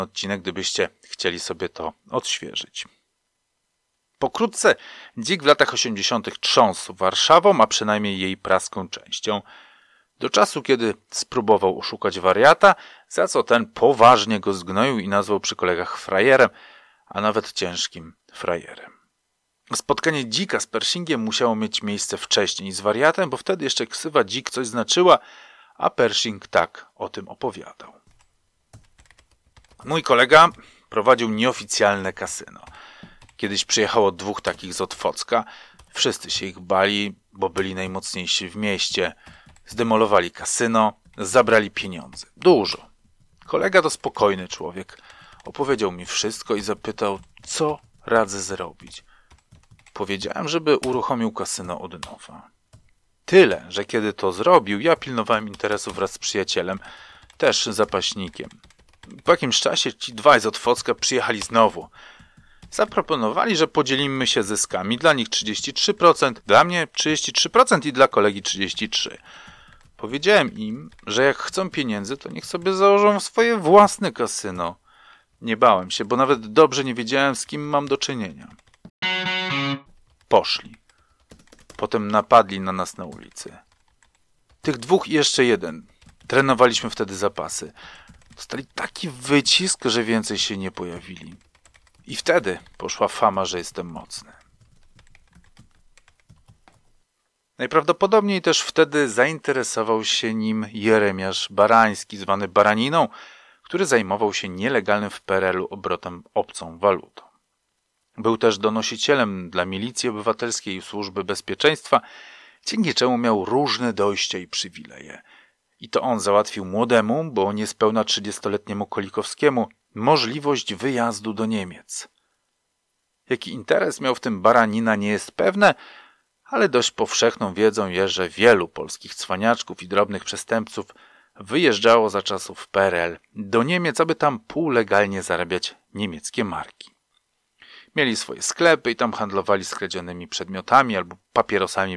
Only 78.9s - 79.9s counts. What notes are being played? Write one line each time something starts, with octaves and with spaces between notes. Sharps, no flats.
F#3
F#3
C#3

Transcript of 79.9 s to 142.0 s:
Poszli. Potem napadli na nas na ulicy. Tych dwóch i jeszcze jeden. Trenowaliśmy wtedy zapasy. Dostali taki wycisk, że więcej się nie pojawili. I wtedy poszła fama, że jestem mocny. Najprawdopodobniej też wtedy zainteresował się nim Jeremiasz Barański, zwany Baraniną, który zajmował się nielegalnym w PRL-u obrotem obcą walutą. Był też donosicielem dla milicji obywatelskiej i służby bezpieczeństwa, dzięki czemu miał różne dojścia i przywileje. I to on załatwił młodemu, bo niespełna 30-letniemu Kolikowskiemu, możliwość wyjazdu do Niemiec. Jaki interes miał w tym Baranina nie jest pewne, ale dość powszechną wiedzą jest, że wielu polskich cwaniaczków i drobnych przestępców wyjeżdżało za czasów PRL do Niemiec, aby tam półlegalnie zarabiać niemieckie marki. Mieli swoje sklepy i tam handlowali skradzionymi przedmiotami albo papierosami